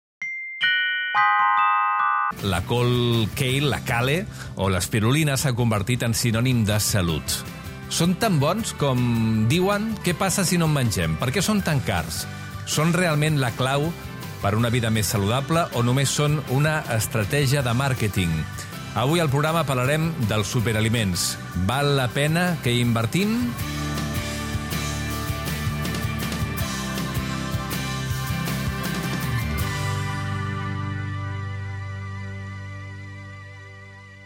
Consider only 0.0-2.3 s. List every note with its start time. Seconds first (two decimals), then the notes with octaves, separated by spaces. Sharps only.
0.22 C7
0.61 F#6 A#6 D7 F#7 G7
1.15 G#5 C6 D#6 G6 B6
1.39 A#5 C6
1.57 D#6 E7
1.99 D6 F#6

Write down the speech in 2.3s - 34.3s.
la col kale, la kale o l'espirulina s'han convertit en sinònim de salut. Són tan bons com diuen què passa si no en mengem? Per què són tan cars? Són realment la clau per una vida més saludable o només són una estratègia de màrqueting? Avui al programa parlarem dels superaliments. Val la pena que hi invertim?